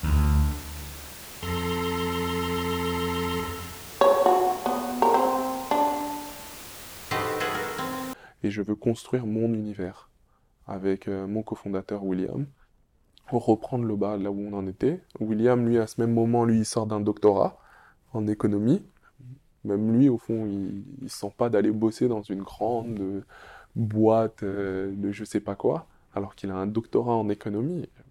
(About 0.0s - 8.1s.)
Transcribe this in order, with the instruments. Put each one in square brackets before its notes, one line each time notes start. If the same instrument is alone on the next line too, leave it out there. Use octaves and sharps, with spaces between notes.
[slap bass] D2
[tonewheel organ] F2 A4 A#5 C6
[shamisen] C#5
F#4
B3
A#4
C4
D4
[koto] D#4 F#4 G4 A4 B4 C5
F#4 G#4 A4 B4 C#5 F#5
A#4
C4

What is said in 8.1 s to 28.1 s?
et je veux construire mon univers avec mon cofondateur William, reprendre le bas là où on en était. William, lui, à ce même moment, lui, il sort d'un doctorat en économie. Même lui, au fond, il, il sent pas d'aller bosser dans une grande boîte euh, de je sais pas quoi, alors qu'il a un doctorat en économie.